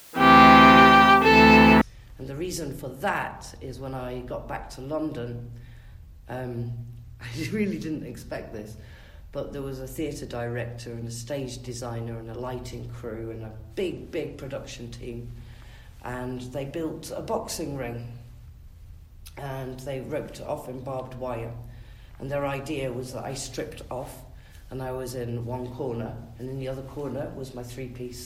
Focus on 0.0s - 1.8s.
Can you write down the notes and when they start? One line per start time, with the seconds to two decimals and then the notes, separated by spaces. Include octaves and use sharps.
0.17 D2 C3 E3 G4
1.22 D2 C3 E3 A4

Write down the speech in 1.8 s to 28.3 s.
And the reason for that is when I got back to London, um, I really didn't expect this, but there was a theatre director and a stage designer and a lighting crew and a big, big production team. And they built a boxing ring and they roped it off in barbed wire. And their idea was that I stripped off and I was in one corner, and in the other corner was my three piece